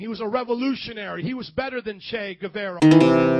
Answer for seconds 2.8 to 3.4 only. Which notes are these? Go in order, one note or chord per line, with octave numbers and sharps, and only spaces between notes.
D#3
E3
C3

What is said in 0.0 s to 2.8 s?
He was a revolutionary. He was better than Che Guevara.